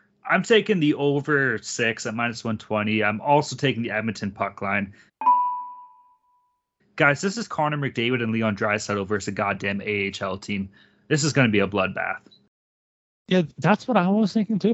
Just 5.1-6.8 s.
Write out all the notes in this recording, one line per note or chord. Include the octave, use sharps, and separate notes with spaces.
A5
B5